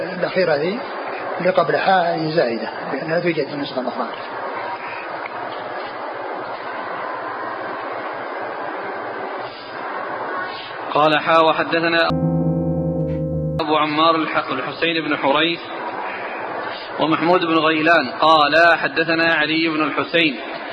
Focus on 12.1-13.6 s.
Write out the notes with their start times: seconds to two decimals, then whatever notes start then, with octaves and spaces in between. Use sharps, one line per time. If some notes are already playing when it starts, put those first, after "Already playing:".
Already playing: E2 D#3 C4
12.22 E2
12.40 D#3
12.59 E2
12.77 D#3
12.95 D#2
13.14 D#3
13.33 D#2